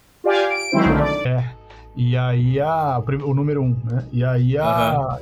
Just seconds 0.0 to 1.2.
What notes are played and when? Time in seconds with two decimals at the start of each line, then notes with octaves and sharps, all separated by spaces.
0.24 F4 G4 D5 F5 G#5
0.50 D7
0.72 D#3 F#3 G#3 C4 E4 C5
0.85 B1 D3 D#3 A3
0.99 D5